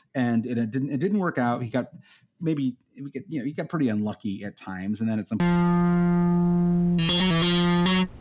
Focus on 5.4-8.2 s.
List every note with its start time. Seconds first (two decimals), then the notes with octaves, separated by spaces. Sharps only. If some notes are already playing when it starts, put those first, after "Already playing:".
Already playing: F3
6.98 E3
7.09 F3
7.20 F#3
7.30 E3
7.42 F3
7.86 F#3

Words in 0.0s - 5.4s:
And it, it didn't it didn't work out. He got maybe we get you know he got pretty unlucky at times, and then at some